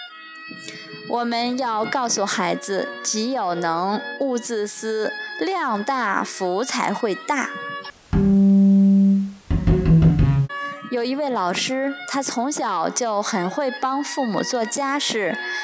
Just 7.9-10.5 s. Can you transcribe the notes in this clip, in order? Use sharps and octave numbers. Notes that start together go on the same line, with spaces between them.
G3
F#3
F#3
E3
D3
C#3